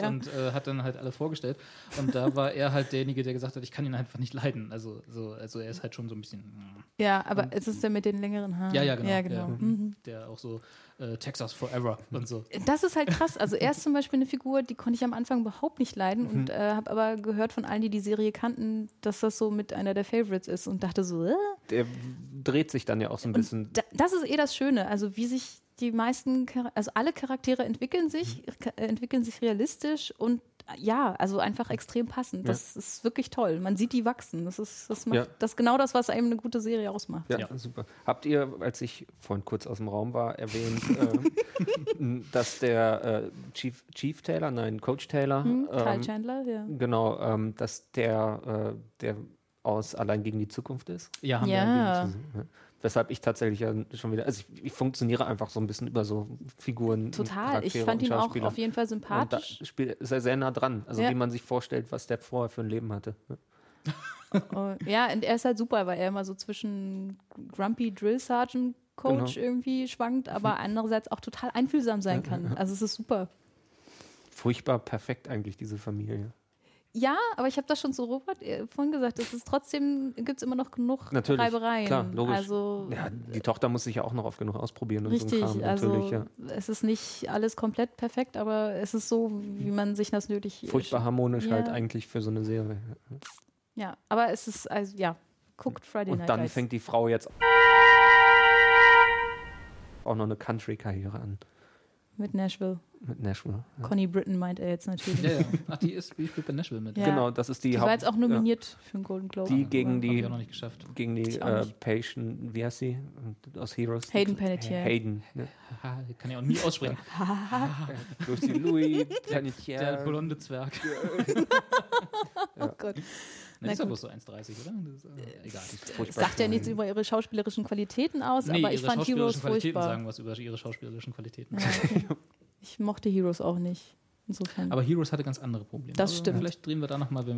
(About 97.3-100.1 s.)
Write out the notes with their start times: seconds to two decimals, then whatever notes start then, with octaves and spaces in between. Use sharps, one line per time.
97.41 A#4 G5 A#5 B5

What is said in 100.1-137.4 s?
auch noch eine Country-Karriere an mit Nashville. Mit Nashville. Ja. Connie Britton meint er jetzt natürlich. Ja, ja. Ach, die ist, die spielt bei Nashville mit. Ja. Genau, das ist die, Die Haupt- war jetzt auch nominiert für einen Golden Globe. Die gegen die- Hab ich auch noch nicht geschafft. gegen die äh. Patient, wie heißt sie? Aus Heroes. Hayden Panettiere. Hayden. Ne? Kann ich auch nie aussprechen. Durch die Louis Der Planetier. blonde Zwerg. Oh Gott. Na, ist ja bloß so 1,30, oder? Das ist, äh, egal. Furchtbar. Sagt ja nichts über ihre schauspielerischen Qualitäten aus, Nee, aber ich ihre fand Heroes schauspielerischen Qualitäten furchtbar. sagen was über ihre schauspielerischen Qualitäten. Ja, okay. Ich mochte Heroes auch nicht. Insofern. Aber Heroes hatte ganz andere Probleme. Das Also stimmt. Vielleicht drehen wir da nochmal, wenn